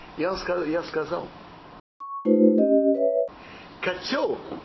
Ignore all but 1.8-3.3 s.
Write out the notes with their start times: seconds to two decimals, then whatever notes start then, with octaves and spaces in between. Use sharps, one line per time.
2.00 C#6
2.25 A3 D#4 F4 G4 B4 C5
2.58 C#4 G4 D#5
2.94 B4 C#5 E5